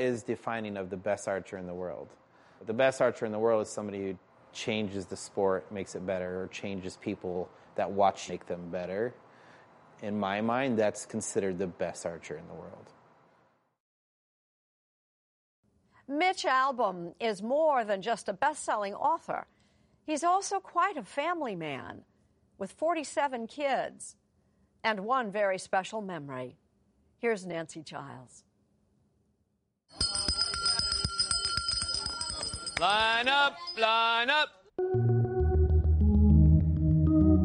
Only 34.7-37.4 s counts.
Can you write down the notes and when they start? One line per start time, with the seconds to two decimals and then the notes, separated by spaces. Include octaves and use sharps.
34.79 F#4
34.94 A#2
35.09 F#4
35.25 F#4
35.40 D#2
35.54 D#2
35.70 D#2
35.84 D#2
36.01 G#3
36.15 D#2
36.30 D#3
36.46 E2
36.60 E2
36.77 D#3
36.91 E2
37.07 D#4
37.21 F#3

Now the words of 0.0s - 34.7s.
is defining of the best archer in the world? The best archer in the world is somebody who changes the sport, makes it better, or changes people that watch make them better. In my mind, that's considered the best archer in the world. Mitch Albom is more than just a best selling author. He's also quite a family man with 47 kids and one very special memory. Here's Nancy Giles. Line up, line up.